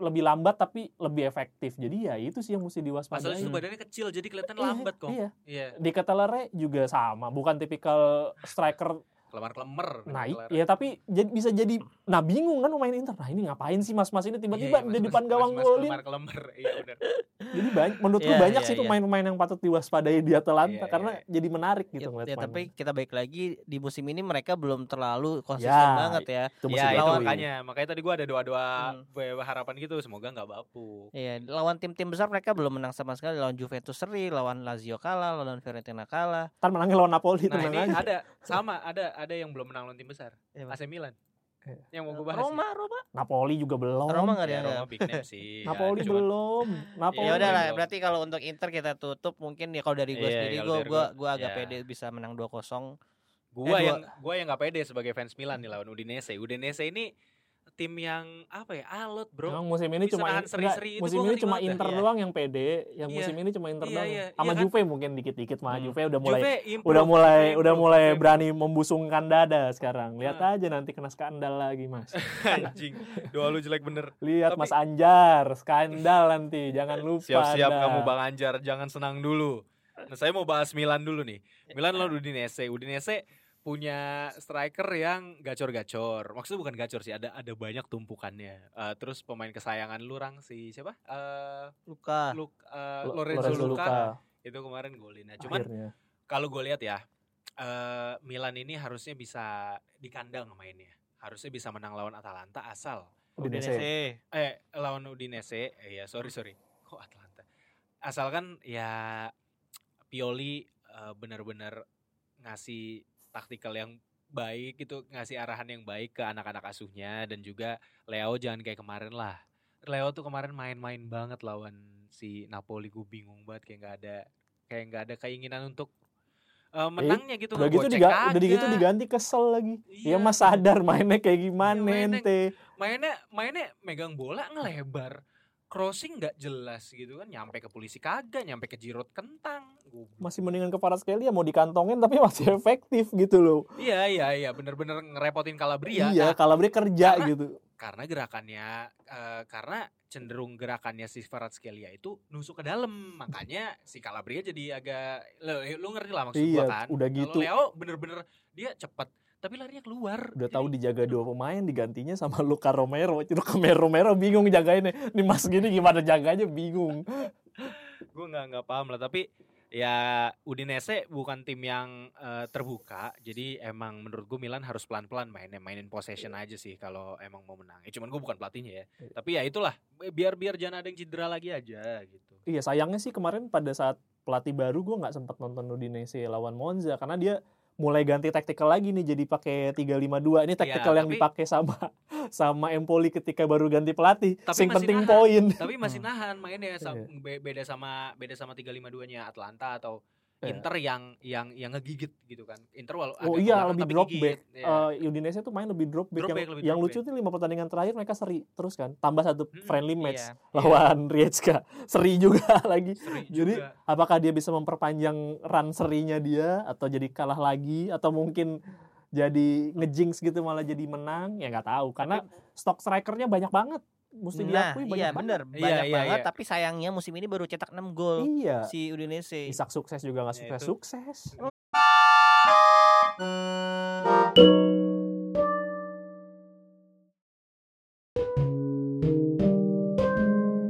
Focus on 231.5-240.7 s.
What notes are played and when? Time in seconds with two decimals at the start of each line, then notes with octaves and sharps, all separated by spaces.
231.74 F#5 A5 D6 F6
232.47 D#5 G#5 C6 D6
233.19 F#3 F#6
234.04 F3 G3 A#4
234.36 F#3 D#4 B4 C#5 F#7
235.35 D5
238.16 B4
238.37 C#3
239.02 D#3
239.39 G3
239.98 C5
240.17 G#3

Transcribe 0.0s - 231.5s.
lebih lambat tapi lebih efektif. Jadi ya itu sih yang mesti Pasalic diwaspadai. itu badannya kecil jadi kelihatan Iya, lambat kok. Iya. Iya, Di Ketelere juga sama, bukan tipikal striker kelemar-kelemar. naik. Ya tapi jadi, bisa jadi nah bingung kan pemain Inter. Nah, ini ngapain sih Mas-mas ini tiba-tiba Iya, di depan gawang golin. Kelemar-kelemar. Iya, benar. Jadi banyak menurut gue Iya, banyak iya, sih iya. pemain-pemain yang patut diwaspadai di Atalanta Iya, karena iya. jadi menarik Ya, gitu ya, mainnya. tapi kita baik lagi di musim ini mereka belum terlalu konsisten Ya, banget ya. itu Iya, itu makanya. Makanya tadi gua ada doa-doa Hmm. harapan gitu semoga nggak bapuk. Iya, lawan tim-tim besar mereka belum menang sama sekali. Lawan Juventus seri, lawan Lazio kalah, lawan Fiorentina kalah. Ntar menangnya lawan Napoli Nah, ini aja. ada sama ada ada yang belum menang lawan tim besar. Iya, AC Milan. Iya. Yang mau gue bahas. Roma, Roma. Napoli juga belum. Roma nggak Ya, ada. Roma big name sih. Napoli Ya, belum. Napoli. Ya udah lah, berarti kalau untuk Inter kita tutup mungkin ya kalau dari gue Iya, sendiri gue gua, gua agak ya. pede bisa menang 2-0. Gua Eh, dua- yang gua yang nggak pede sebagai fans Milan nih lawan Udinese. Udinese ini tim yang apa ya alot bro. Emang musim ini Bisa cuma nahan seri-seri itu musim gua ini cuma. Inter Iya. doang yang pede. Yang Iya. musim ini cuma Inter Iya, doang. iya, Sama iya kan? Juve mungkin dikit-dikit mah. Hmm. Juve udah mulai Juve improve, udah mulai Juve udah improve, mulai Juve berani membusungkan dada sekarang. Lihat Hmm. aja nanti kena skandal lagi, Mas. Anjing. Doa lu jelek bener. Lihat Tapi- Mas Anjar, skandal nanti. Jangan lupa. Siap-siap kamu Bang Anjar, jangan senang dulu. Nah, saya mau bahas Milan dulu nih. Milan lawan Udinese. Udinese punya striker yang gacor-gacor. Maksudnya bukan gacor sih, ada ada banyak tumpukannya. Eh, terus pemain kesayangan lu Rang si siapa? Eh Luka. Luk, eh, Lo- Lorenzo, Lorenzo Luka. Luka, Itu kemarin golin. Nah, cuman kalau gue lihat ya, eh Milan ini harusnya bisa di kandang mainnya. Harusnya bisa menang lawan Atalanta asal Udinese. eh lawan Udinese. Eh, ya sorry sorry. Kok Atalanta? Asalkan ya Pioli eh, benar-benar ngasih taktikal yang baik gitu, ngasih arahan yang baik ke anak-anak asuhnya dan juga Leo jangan kayak kemarin lah. Leo tuh kemarin main-main banget lawan si Napoli, gue bingung banget kayak nggak ada kayak nggak ada keinginan untuk eh, menangnya gitu Udah gitu diga- udah gitu diganti kesel lagi. Iya. Ya mas sadar mainnya kayak gimana Iya, mainnya- ente. mainnya mainnya megang bola ngelebar crossing nggak jelas gitu kan nyampe ke polisi kagak nyampe ke jirot kentang Goblok. Masih mendingan ke Kvaratskhelia mau dikantongin tapi masih efektif gitu loh. iya iya iya bener-bener ngerepotin Calabria iya, Nah, kalau kerja karena- gitu. karena gerakannya eh, karena cenderung gerakannya si Kvaratskhelia itu nusuk ke dalam makanya si Calabria jadi agak lu, lu ngerti lah maksud Iya, gua kan udah gitu. Leo bener-bener dia cepet tapi larinya keluar. Udah tahu dijaga dua pemain digantinya sama Luka Romero. Luka Romero bingung jagainnya. Nih mas gini gimana jaganya? Bingung. gue nggak nggak paham lah. Tapi ya Udinese bukan tim yang eh, terbuka. Jadi emang menurut gue Milan harus pelan-pelan mainnya. Mainin possession aja sih kalau emang mau menang. Ya cuman gue bukan pelatihnya ya. Iya. tapi ya itulah. Biar biar jangan ada yang cedera lagi aja gitu. Iya sayangnya sih kemarin pada saat pelatih baru gue nggak sempat nonton Udinese lawan Monza. Karena dia mulai ganti taktikal lagi nih jadi pakai 352 ini taktikal yang tapi- dipakai sama sama Empoli ketika baru ganti pelatih Tapi sing penting nahan. poin tapi masih nahan mainnya Iya. be- beda sama beda sama 352 nya Atlanta atau Iya. Inter yang yang yang ngegigit gitu kan. Inter walau oh iya lebih tapi drop gigit. back. Iya. Eh, Udinese tuh main lebih drop back Drop yang, back, lebih yang drop lucu tuh lima pertandingan terakhir mereka seri terus kan. Tambah satu Hmm, friendly match Iya. lawan Rijeka. Seri juga lagi. Seri Jadi juga. apakah dia bisa memperpanjang run serinya dia atau jadi kalah lagi? Atau mungkin jadi ngejinx gitu malah jadi menang? Ya nggak tahu. Karena stok strikernya banyak banget mesti Nah, diakui iya banyak bener Iya, banyak iya, banget iya. tapi sayangnya musim ini baru cetak 6 banget. gol iya si Udinese. Isak sukses juga nggak Ya, sukses itu. sukses Emang